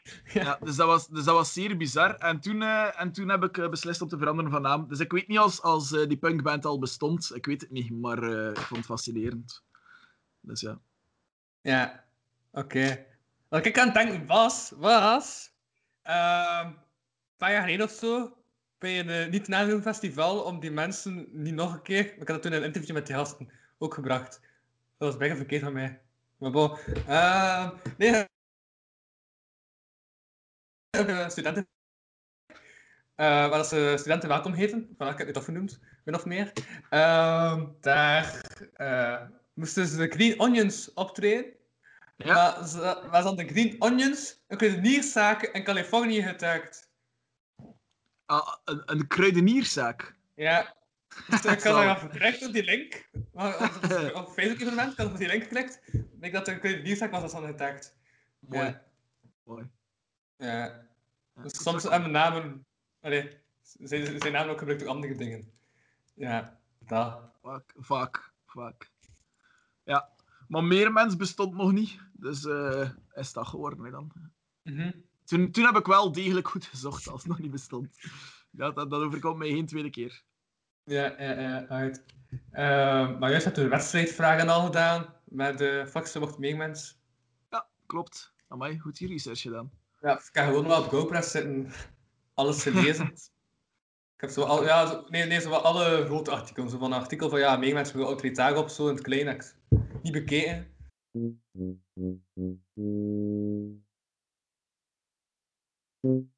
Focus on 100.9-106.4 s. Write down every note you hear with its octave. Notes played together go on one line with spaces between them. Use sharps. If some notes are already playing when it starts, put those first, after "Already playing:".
A#2
F#2
F#2
F#2
G#2
C3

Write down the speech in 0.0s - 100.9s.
ja, dus, dat was, dus dat was zeer bizar. En toen, uh, en toen heb ik uh, beslist om te veranderen van naam. Dus ik weet niet als, als uh, die punkband al bestond. Ik weet het niet, maar ik vond het fascinerend. Dus ja. Ja, oké. Okay. Wat ik aan het denken was, was... Uh, een paar jaar geleden of zo, bij een niet naam festival, om die mensen niet nog een keer... Ik had dat toen in een interview met die gasten ook gebracht. Dat was bijna verkeerd van mij. Maar bon. Uh, nee. Uh, studenten. Uh, waar ze studenten welkom heten. Van ik heb het afgenoemd. Min of meer. Uh, daar moesten ze de Green Onions optreden. Ja. Ze, waar ze aan de Green Onions een kruidenierszaak in Californië getagd. Ah, een, een kruidenierszaak? Ja. Dus ik had dan vertrekt op die link. Maar het Op Facebook evenement, ik had op die link geklikt. Ik dat er een nieuwstek was, dat dan getagd. Mooi. Ja. Mooi. ja. Dus soms zag- hebben namen... Allee, zijn, zijn namen ook gebruikt door andere dingen. Ja, dat. Vaak, vaak, vaak. Ja, maar meer mens bestond nog niet. Dus eh is dat geworden hè, dan. Mhm. Toen, toen heb ik wel degelijk goed gezocht als het nog niet bestond. Ja, dat, dat overkomt mij geen tweede keer. Ja, ja, ja, uit. Eh, maar juist je de wedstrijdvragen al gedaan. Met de Faxe wordt meegmens. Ja, klopt. Amai, goed je research gedaan. Ja, ik kan gewoon wel op GoPress zitten. Alles gelezen. ik heb zo al, ja, zo, nee, nee, zo alle grote artikelen. Zo van een artikel van ja, meegmens voor autoriteit op, zo in het klein. niet bekeken.